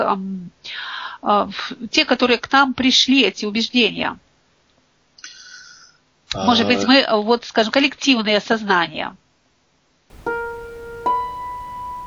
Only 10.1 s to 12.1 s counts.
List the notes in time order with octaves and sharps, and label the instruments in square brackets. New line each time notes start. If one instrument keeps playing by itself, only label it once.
[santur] A#4
B5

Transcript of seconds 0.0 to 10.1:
э, э, те, которые к нам пришли, эти убеждения? Может быть, а. мы, вот, скажем, коллективное сознание.